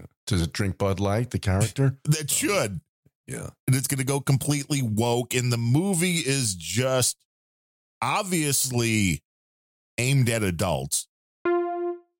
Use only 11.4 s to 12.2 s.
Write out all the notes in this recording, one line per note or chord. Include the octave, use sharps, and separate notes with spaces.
F4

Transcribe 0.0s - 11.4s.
Does it drink Bud Light? The character? that should Yeah. and it's going to go completely woke. And the movie is just obviously aimed at adults.